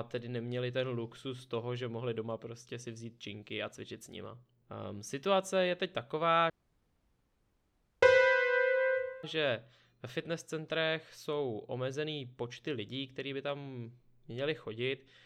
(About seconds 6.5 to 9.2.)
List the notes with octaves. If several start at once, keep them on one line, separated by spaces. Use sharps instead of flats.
B4 C5